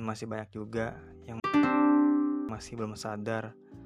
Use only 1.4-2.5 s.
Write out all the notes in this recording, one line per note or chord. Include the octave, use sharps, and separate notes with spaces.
G4
D4
C4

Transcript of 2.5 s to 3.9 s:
masih belum sadar